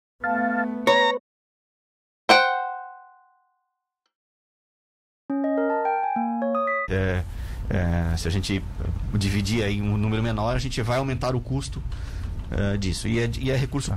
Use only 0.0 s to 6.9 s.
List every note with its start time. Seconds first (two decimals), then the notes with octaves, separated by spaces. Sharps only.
0.24 A3 B3 F5 A5
0.87 B4 C#5 A#5
2.29 C5 F#5 G5
5.30 C#4
5.44 D#5
5.58 A#4
5.70 A5
5.85 G5
6.03 G#5
6.16 A#3
6.42 C#5
6.55 D#6
6.67 B6